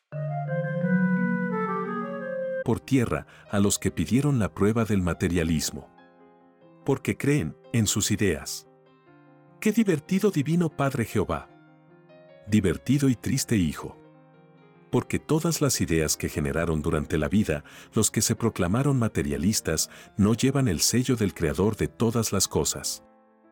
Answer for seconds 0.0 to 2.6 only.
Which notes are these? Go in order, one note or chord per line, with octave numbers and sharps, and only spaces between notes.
D3 D#5
F5
E3 C5
F3 C5
F#3 B4
A#3
A4
G4
A#3 G#4
C#5
C5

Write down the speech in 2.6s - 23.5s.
por tierra a los que pidieron la prueba del materialismo. Porque creen en sus ideas. ¡Qué divertido divino Padre Jehová! Divertido y triste hijo porque todas las ideas que generaron durante la vida los que se proclamaron materialistas no llevan el sello del Creador de todas las cosas.